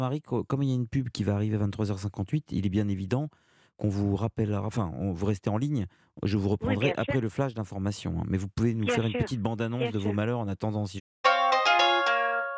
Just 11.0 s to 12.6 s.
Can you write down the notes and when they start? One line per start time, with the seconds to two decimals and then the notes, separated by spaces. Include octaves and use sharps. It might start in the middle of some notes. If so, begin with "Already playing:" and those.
11.25 C4 C#5 F5
11.52 C5 D#5
11.65 F4 G#4
11.79 C#5 F5
12.06 A#3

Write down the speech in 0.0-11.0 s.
Marie, comme il y a une pub qui va arriver à 23h58, il est bien évident qu'on vous rappellera, enfin, on, vous restez en ligne, je vous reprendrai après sûr. le flash d'information. hein. mais vous pouvez nous Bien faire une petite bande-annonce de vos malheurs en attendant, si